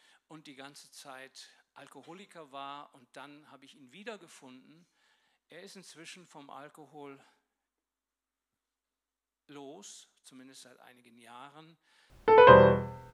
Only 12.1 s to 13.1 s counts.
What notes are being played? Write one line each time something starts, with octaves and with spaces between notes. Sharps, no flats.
A4
B4
E2 B2 G3 C5